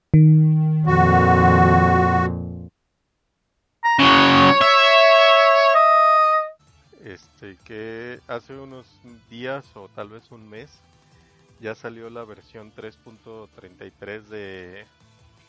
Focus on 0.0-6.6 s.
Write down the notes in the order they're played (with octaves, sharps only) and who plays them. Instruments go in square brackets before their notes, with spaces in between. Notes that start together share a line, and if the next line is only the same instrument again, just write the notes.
[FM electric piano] D#3
[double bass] F2 A#2 [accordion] F#4
[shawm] A#5
[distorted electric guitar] C#3 F#3 [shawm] C#5
[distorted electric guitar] E5
[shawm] D#5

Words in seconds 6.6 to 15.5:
este, que hace unos días o tal vez un mes ya salió la versión 3.33 de,